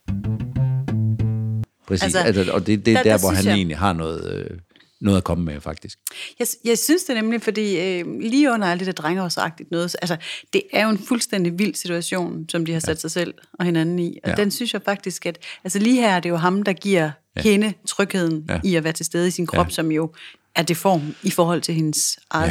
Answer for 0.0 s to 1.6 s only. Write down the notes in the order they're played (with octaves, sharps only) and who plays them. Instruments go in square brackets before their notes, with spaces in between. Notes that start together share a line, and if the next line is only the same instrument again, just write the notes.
[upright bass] G2
A2
B2
C3
A2
A2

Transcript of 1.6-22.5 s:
Præcis. Altså, altså, og det, det er der, der, der, hvor han jeg- egentlig har noget, øh, noget at komme med, faktisk. Jeg, jeg synes det nemlig, fordi øh, lige under alt det der drengeårsagtigt noget, så- altså, det er jo en fuldstændig vild situation, som de har sat ja. sig selv og hinanden i. Og Ja. ja. den synes jeg faktisk, at altså lige her er det jo ham, der giver ja. hende trygheden Ja. ja. i at være til stede i sin krop, ja. som jo er deform i forhold til hendes eget ja.